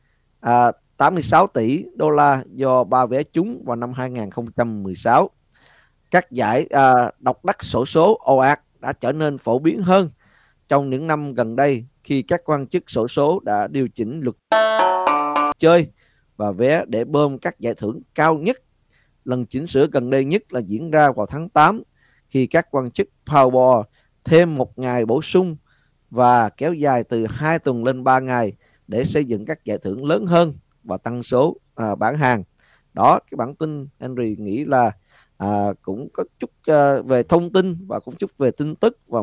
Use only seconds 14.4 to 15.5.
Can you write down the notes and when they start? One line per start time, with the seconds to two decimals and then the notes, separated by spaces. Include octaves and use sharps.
14.52 A3
14.79 F#3
15.07 D3
15.36 D3